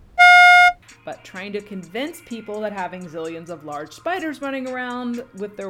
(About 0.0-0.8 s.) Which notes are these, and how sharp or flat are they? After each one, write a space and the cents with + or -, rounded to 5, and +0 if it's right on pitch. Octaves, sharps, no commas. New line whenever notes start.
F5 +40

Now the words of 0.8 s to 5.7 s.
But trying to convince people that having zillions of large spiders running around with their